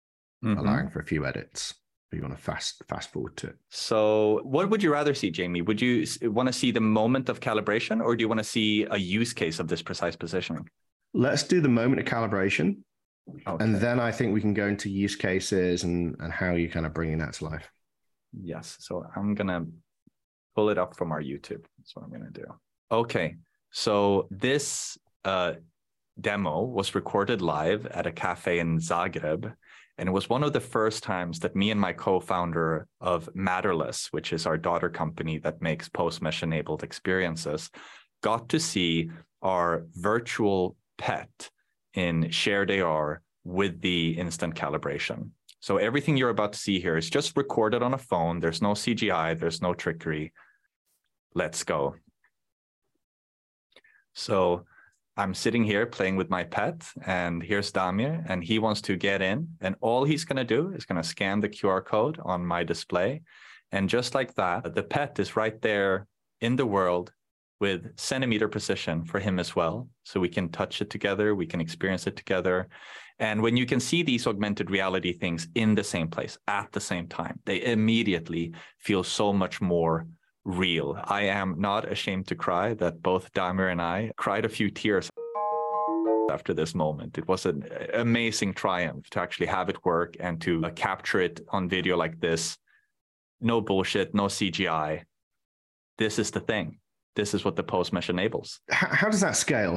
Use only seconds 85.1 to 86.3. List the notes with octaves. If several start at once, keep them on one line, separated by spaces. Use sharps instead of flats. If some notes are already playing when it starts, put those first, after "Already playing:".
A#4
D#5 G#5 C6
A#4
D#5 G#5 C6
E4
A4 C#5 F5 A5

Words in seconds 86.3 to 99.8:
after this moment. It was an amazing triumph to actually have it work and to uh, capture it on video like this. No bullshit, no CGI. This is the thing this is what the pose mesh enables. How does that scale?